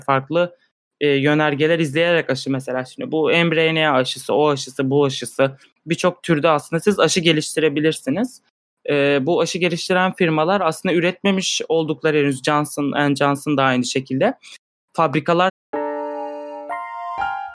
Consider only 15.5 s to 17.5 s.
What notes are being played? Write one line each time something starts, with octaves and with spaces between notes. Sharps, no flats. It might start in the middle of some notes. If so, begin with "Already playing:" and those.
D4 A4 G#5 A#5
F5 A#5 C6
G5 G#5 F6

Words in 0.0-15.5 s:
farklı e, yönergeler izleyerek aşı mesela şimdi bu mRNA aşısı, o aşısı, bu aşısı birçok türde aslında siz aşı geliştirebilirsiniz. E, bu aşı geliştiren firmalar aslında üretmemiş oldukları henüz Johnson Johnson da aynı şekilde fabrikalar